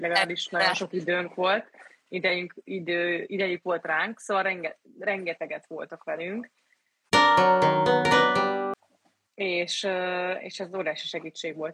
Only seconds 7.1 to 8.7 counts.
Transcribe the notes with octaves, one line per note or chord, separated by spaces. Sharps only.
D4 A#4
F#3
D#3
B3
A#4
D4 B4
G3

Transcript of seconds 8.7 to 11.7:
és, és ez óriási segítség volt